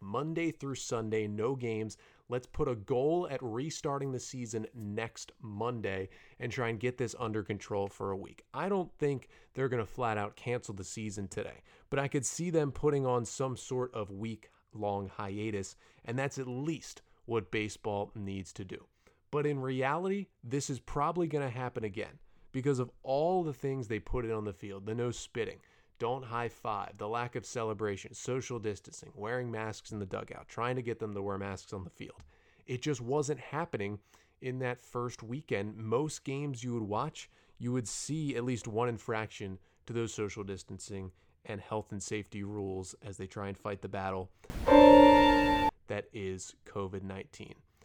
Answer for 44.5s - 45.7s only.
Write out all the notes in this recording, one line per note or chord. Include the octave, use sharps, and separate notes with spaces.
D4 A#4 C5 C#5 A5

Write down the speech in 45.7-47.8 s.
that is COVID 19.